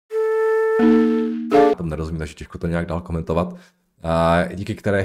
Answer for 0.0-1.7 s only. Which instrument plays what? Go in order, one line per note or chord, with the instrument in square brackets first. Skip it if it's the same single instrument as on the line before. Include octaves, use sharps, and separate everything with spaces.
[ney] A4
[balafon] A#3 D#4
[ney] D4 [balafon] G#4 A4 F5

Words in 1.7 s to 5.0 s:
tam nerozumím, takže těžko to nějak dál komentovat. díky které